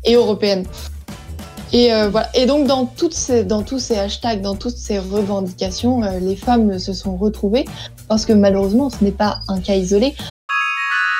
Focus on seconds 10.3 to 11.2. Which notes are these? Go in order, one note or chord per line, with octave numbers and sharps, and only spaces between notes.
C#6 D#6 E6 G#6 D#7 F7
C#7
A#6
D6 F6 F#6 A6 B6 F#7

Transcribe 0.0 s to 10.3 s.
et européenne. Et euh, voilà. Et donc dans toutes ces, dans tous ces hashtags, dans toutes ces revendications, euh, les femmes se sont retrouvées parce que malheureusement, ce n'est pas un cas isolé.